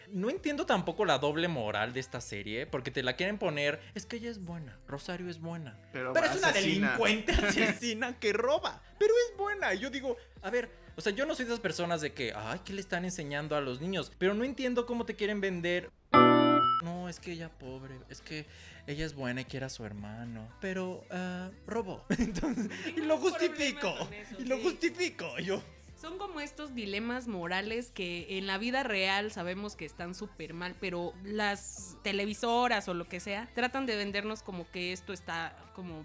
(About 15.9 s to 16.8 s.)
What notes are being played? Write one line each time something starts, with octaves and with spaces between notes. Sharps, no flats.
B2 B3 D4 E4 D6 E6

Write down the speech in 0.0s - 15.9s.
No entiendo tampoco la doble moral de esta serie, porque te la quieren poner, es que ella es buena, Rosario es buena. Pero Pero es una delincuente asesina que roba, pero es buena. Y yo digo, a ver, o sea, yo no soy de esas personas de que, ay, ¿qué le están enseñando a los niños? Pero no entiendo cómo te quieren vender.